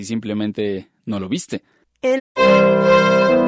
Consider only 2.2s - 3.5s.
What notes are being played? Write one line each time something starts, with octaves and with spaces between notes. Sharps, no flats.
C2 C3 E3 G3 C5
C5
E3 G3 B3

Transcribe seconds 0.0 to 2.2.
simplemente no lo viste. En